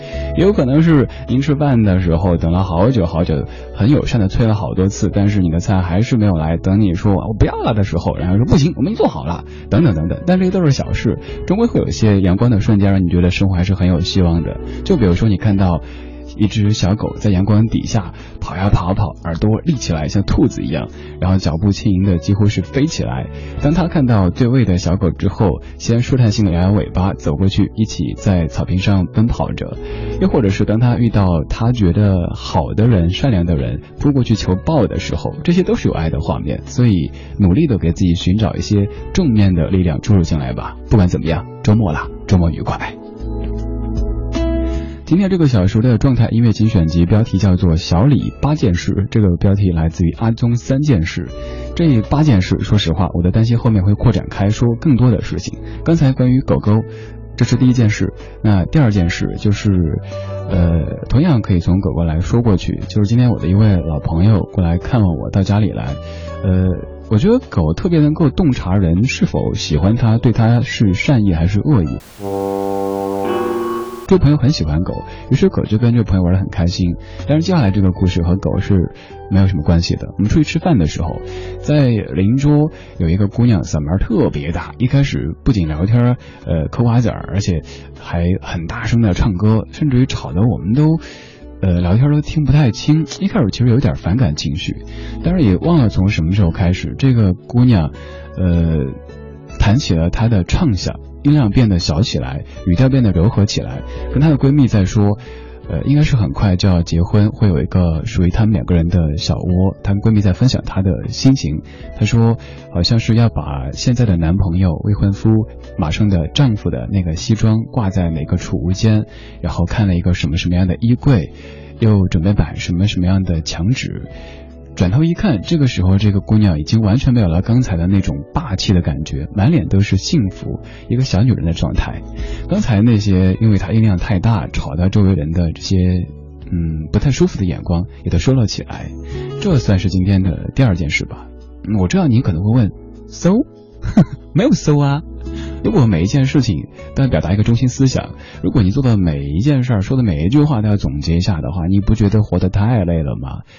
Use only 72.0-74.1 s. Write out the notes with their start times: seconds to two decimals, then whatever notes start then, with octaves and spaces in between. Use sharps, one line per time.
72.21 G2
73.25 A#2 F#4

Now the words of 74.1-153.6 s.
这个朋友很喜欢狗，于是狗就跟这个朋友玩得很开心。但是接下来这个故事和狗是没有什么关系的。我们出去吃饭的时候，在邻桌有一个姑娘嗓门特别大，一开始不仅聊天，呃，嗑瓜子儿，而且还很大声的唱歌，甚至于吵得我们都，呃，聊天都听不太清。一开始其实有点反感情绪，但是也忘了从什么时候开始，这个姑娘，呃。谈起了她的畅想，音量变得小起来，语调变得柔和起来。跟她的闺蜜在说，呃，应该是很快就要结婚，会有一个属于他们两个人的小窝。她闺蜜在分享她的心情，她说，好像是要把现在的男朋友、未婚夫、马上的丈夫的那个西装挂在哪个储物间，然后看了一个什么什么样的衣柜，又准备摆什么什么样的墙纸。转头一看，这个时候这个姑娘已经完全没有了刚才的那种霸气的感觉，满脸都是幸福，一个小女人的状态。刚才那些因为她音量太大，吵到周围人的这些，嗯，不太舒服的眼光也都收了起来。这算是今天的第二件事吧。我知道你可能会问，so，没有 so 啊。如果每一件事情都要表达一个中心思想，如果你做的每一件事儿说的每一句话都要总结一下的话，你不觉得活得太累了吗？